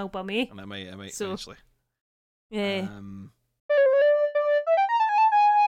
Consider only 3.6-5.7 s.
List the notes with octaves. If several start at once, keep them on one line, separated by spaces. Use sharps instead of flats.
D5
C#5
C5
C#5
D5
D5
E5
G5
A#5
A5
G#5
A5
G#5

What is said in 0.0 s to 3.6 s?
album, eh? And I might, I might So, eventually. Yeah, Um,